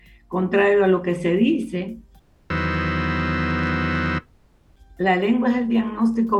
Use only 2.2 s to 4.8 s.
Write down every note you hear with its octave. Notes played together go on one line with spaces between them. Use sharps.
E2 D#3 F#3 B3 C5 E6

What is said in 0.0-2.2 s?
Contrario a lo que se dice,